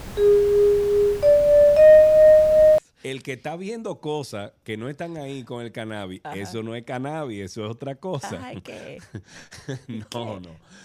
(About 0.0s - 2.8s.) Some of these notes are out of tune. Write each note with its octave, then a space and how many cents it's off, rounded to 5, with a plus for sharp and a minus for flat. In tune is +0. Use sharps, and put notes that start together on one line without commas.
G#4 -25
D5 -5
D#5 -10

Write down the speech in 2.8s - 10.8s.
El que está viendo cosas que no están ahí con el cannabis, eso no es cannabis, eso es otra cosa. Ay, ¿qué? no, no.